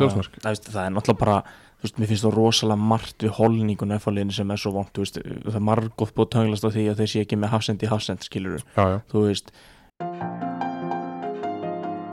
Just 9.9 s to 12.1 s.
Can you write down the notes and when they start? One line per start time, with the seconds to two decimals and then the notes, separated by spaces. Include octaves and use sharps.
10.00 F3 F5
10.21 A#1 G5
10.41 C4 F5
10.61 C4 G5
10.82 F3
10.91 G5
11.02 C4
11.22 G#3 F5
11.42 G#2 F5
11.63 F3 D#5
11.82 G#2 F5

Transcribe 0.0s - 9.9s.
sjálfsmark. Það, veist, það er náttúrulega bara þú veist, mér finnst það rosalega margt við holningun F-áliðinu sem er svo vont þú veist, það er margótt búið að tönglast á því að þeir sé ekki með hafsend í hafsend skilur Já, já, þú veist